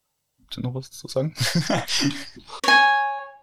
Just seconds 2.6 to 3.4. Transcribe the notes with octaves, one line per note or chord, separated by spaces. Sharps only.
C#5 G#5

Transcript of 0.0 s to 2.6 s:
Hast du noch was zu sagen?